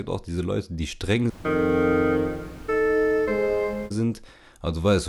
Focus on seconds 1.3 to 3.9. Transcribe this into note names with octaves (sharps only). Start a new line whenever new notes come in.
F2 D#3
D#4 A4
G#3 C5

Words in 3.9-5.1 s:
sind. Aber du weißt,